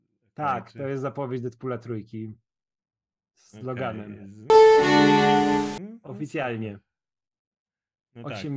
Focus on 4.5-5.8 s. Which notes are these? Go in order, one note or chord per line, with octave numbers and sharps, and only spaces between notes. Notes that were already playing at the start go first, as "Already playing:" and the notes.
Already playing: A4
D3 G#3 D4 F#4